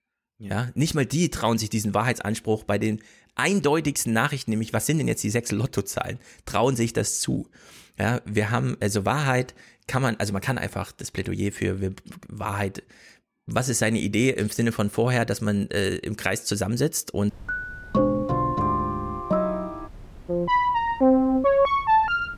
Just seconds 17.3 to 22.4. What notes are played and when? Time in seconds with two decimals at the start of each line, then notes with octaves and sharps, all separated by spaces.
17.49 F#6
17.95 G#1 B2 G#3 D4 C5 C#6
18.29 B1 B2 D3 F4
18.57 D2 G#2 D3 F4 G4
19.30 F#3 D#4 E4 D#5 E6
20.28 F3
20.48 B5
20.75 A#5
21.00 C4
21.44 C#5
21.65 C#6
21.87 A5
22.08 F6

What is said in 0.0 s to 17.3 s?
Ja. ja, nicht mal die trauen sich diesen Wahrheitsanspruch bei den eindeutigsten Nachrichten, nämlich was sind denn jetzt die sechs Lottozahlen, trauen sich das zu. Ja, wir haben, also Wahrheit kann man, also man kann einfach das Plädoyer für Wahrheit, was ist seine Idee im Sinne von vorher, dass man äh, im Kreis zusammensitzt und